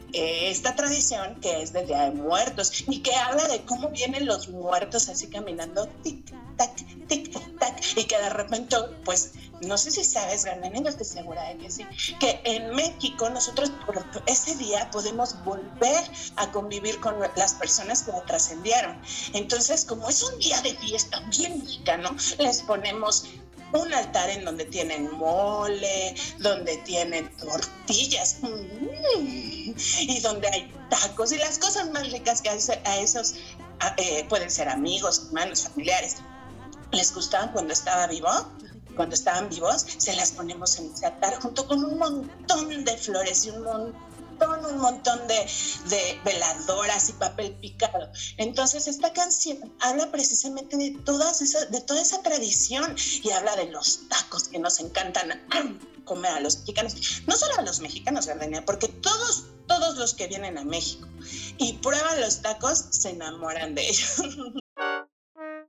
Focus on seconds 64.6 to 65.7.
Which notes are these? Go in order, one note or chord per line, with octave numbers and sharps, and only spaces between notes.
D4 G4 A#4 C#5 F#5
D#4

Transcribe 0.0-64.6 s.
eh, esta tradición que es del Día de Muertos y que habla de cómo vienen los muertos así caminando tic tac tic tac y que de repente pues no sé si sabes Gardenia, no estoy segura de que sí que en México nosotros por ese día podemos volver a convivir con las personas que lo trascendieron. Entonces como es un día de fiesta bien mexicano les ponemos un altar en donde tienen mole, donde tienen tortillas mm, y donde hay tacos y las cosas más ricas que a esos eh, pueden ser amigos, hermanos, familiares. ¿Les gustaban cuando estaba vivo? Cuando estaban vivos, se las ponemos en ese altar junto con un montón de flores y un montón un montón de, veladoras y papel picado. Entonces esta canción habla precisamente de, todas esas, de toda esa tradición y habla de los tacos que nos encantan comer a los mexicanos. No solo a los mexicanos, Gardenia, porque todos, todos los que vienen a México y prueban los tacos se enamoran de ellos.